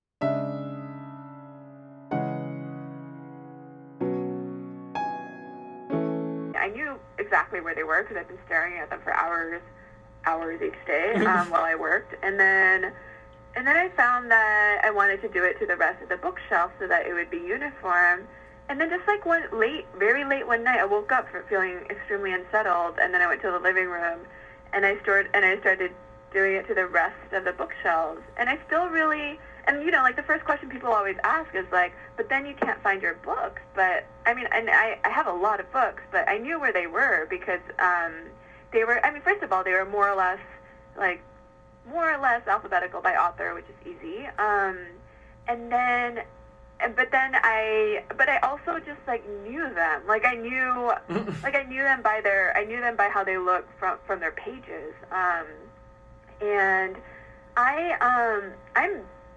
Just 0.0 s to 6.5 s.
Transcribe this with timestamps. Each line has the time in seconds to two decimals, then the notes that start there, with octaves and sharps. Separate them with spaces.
0.21 C#3 G#3 D4 E5
2.11 C#3 E3 G#3 C#4 F#5
4.01 B2 F#3 C#4
4.95 G#5
5.90 E3 A3 C#4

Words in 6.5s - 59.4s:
I knew exactly where they were because I've been staring at them for hours, hours each day um, while I worked. And then and then I found that I wanted to do it to the rest of the bookshelf so that it would be uniform. And then just like one late, very late one night, I woke up feeling extremely unsettled, and then I went to the living room, and I stored and I started doing it to the rest of the bookshelves. And I still really, and you know, like the first question people always ask is like, but then you can't find your books. But I mean, and I, I have a lot of books, but I knew where they were because um, they were. I mean, first of all, they were more or less like more or less alphabetical by author, which is easy. Um, and then, but then I, but I also just like knew them. Like I knew, like I knew them by their, I knew them by how they look from from their pages. Um, and I, um, I'm